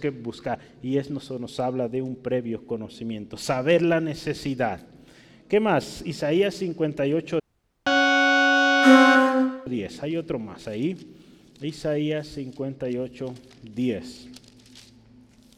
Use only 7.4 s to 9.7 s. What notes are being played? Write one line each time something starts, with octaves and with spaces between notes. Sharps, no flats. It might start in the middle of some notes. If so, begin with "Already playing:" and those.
C#4 F#5
C4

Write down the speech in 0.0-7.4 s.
que buscar, y eso nos, habla de un previo conocimiento, saber la necesidad. ¿Qué más? Isaías 58,